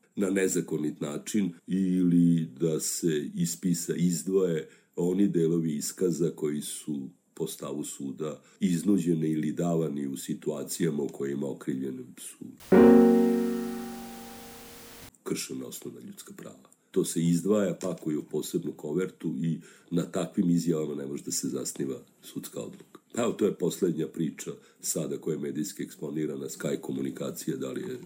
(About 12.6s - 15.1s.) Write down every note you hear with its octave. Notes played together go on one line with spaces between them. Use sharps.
F#3 A#3 C4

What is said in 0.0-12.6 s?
na nezakonit način ili da se ispisa izdvoje oni delovi iskaza koji su po stavu suda iznuđeni ili davani u situacijama u kojima okrivljeni su